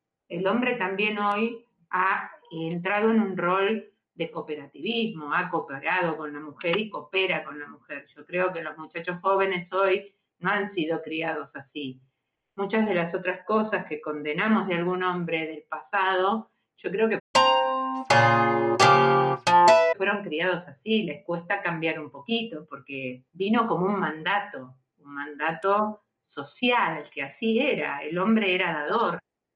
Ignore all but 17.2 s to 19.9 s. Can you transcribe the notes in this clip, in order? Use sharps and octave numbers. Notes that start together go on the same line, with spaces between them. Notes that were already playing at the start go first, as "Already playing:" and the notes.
C4 A#5
A#2 C#3 F4 G#4
C#3 F3 A#3 G4
F3
B4 E5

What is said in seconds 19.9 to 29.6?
fueron criados así, les cuesta cambiar un poquito, porque vino como un mandato, un mandato social, que así era, el hombre era dador,